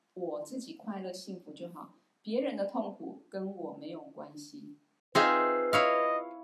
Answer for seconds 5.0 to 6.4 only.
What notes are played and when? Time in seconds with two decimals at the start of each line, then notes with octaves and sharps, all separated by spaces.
5.15 C4 D#4 F4 G#4 B4 E5 F5
5.73 E4 C#5 D#5 F5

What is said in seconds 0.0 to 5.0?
我自己快乐幸福就好，别人的痛苦跟我没有关系